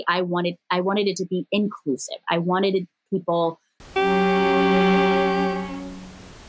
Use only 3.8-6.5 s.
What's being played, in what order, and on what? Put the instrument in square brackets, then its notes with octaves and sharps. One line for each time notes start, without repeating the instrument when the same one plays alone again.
[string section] F#3 C#4 [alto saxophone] G4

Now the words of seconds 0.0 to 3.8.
I wanted I wanted it to be inclusive. I wanted people